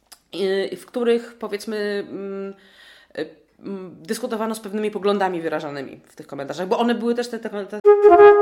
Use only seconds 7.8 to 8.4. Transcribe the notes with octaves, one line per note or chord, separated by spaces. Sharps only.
G#4
G#4
F4
G#4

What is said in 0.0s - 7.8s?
y, w których powiedzmy mm, dyskutowano z pewnymi poglądami wyrażanymi w tych komentarzach, bo one były też, te, te, te